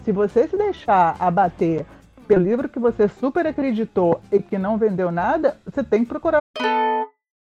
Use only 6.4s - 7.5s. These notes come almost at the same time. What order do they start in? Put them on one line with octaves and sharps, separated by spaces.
D#5 B3 A4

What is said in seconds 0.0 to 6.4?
Se você se deixar abater pelo livro que você super acreditou e que não vendeu nada, você tem que procurar